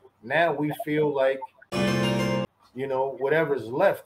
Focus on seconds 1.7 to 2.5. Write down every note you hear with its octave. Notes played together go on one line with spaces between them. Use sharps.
C2 A#2 A3 D5
C5
A#4
C5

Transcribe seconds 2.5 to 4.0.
you know whatever's left.